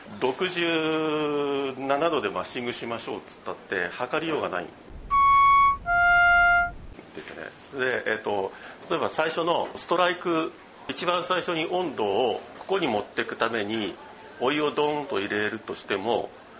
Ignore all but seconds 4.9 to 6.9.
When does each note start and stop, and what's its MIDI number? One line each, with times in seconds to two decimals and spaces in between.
5.13 5.73 85
5.88 6.66 77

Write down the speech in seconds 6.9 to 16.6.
ですよね。で、えーと、例えば最初のストライク一番最初に温度をここに持っていくためにお湯をドーンと入れるとしても、